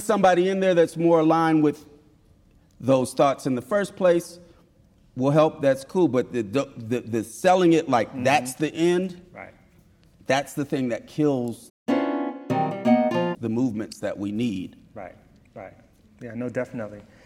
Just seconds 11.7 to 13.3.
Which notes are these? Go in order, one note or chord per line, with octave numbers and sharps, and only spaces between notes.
B3 C#4 D4 E4 F4 C5
D#3 E3 F#3 G3 C4
G3
A#3 B3 D#5 F#5
F3 F4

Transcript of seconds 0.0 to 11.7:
somebody in there that's more aligned with those thoughts in the first place will help, that's cool. But the, the, the selling it like mm-hmm. that's the end, right. That's the thing that kills